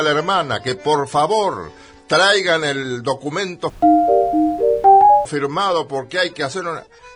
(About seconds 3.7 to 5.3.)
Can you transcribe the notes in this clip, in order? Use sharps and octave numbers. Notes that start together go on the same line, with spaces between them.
D#4 F5
G4 A#4 D5
D#4
G4 A#4 D5
G4 G5
G#5
D5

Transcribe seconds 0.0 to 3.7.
la hermana que por favor traigan el documento